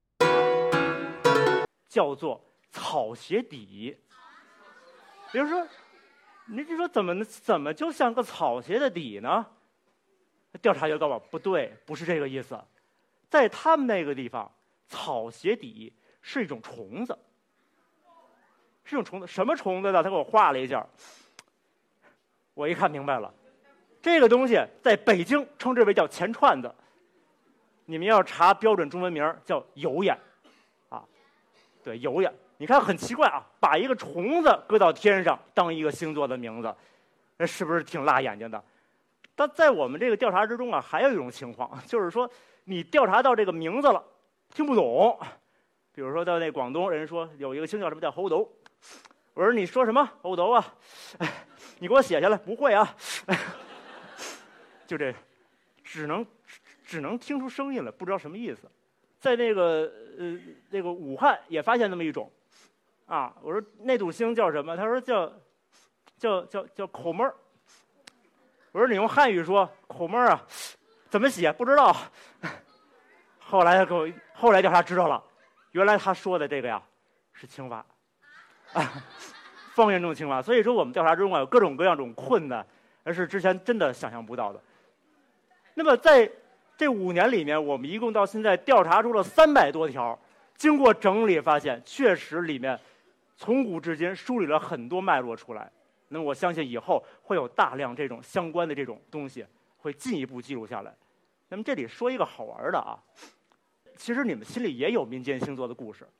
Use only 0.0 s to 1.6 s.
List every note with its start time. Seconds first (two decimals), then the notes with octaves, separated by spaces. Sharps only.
0.20 E2 E3 C#4 F#4 B4
0.72 E2 E3 C#4
1.24 C#3 A3 C#4 B4
1.35 A4
1.46 F#4